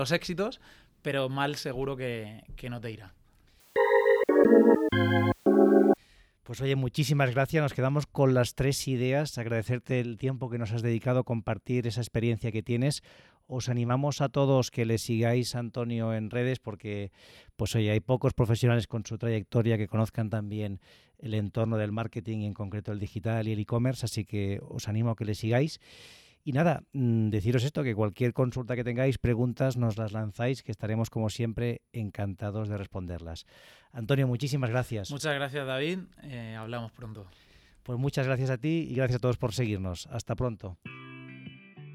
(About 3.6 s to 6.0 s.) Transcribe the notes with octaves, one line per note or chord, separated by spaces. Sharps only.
G#4 A#4 C5 A#5 B5
D4 F#4 G#4 A#4 C#5
A3 A#3 C#4 E4 G#4 A#4
D#4 A4
G#2 C4 F4 G#5 C6 G6
G#3 C#4 E4 F#4 G4